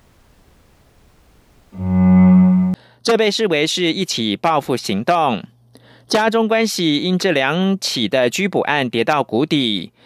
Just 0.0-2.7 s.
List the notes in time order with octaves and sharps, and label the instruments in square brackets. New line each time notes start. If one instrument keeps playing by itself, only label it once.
[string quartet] F#2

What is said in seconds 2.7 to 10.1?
这被视为是一起报复行动。加中关系因这两起的拘捕案跌到谷底。